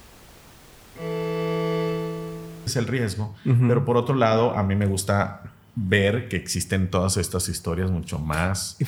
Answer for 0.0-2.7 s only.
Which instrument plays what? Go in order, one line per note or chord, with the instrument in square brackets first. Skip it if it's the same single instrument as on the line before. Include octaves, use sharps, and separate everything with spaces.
[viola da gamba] E3 A4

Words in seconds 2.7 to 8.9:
es el riesgo. Pero por otro lado, a mí me gusta ver que existen todas estas historias mucho más.